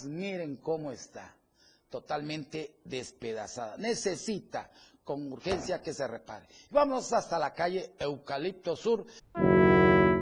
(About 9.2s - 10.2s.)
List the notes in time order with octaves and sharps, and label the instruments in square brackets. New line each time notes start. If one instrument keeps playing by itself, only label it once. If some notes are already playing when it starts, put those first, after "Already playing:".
[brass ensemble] F#1 D#2 F#3 E4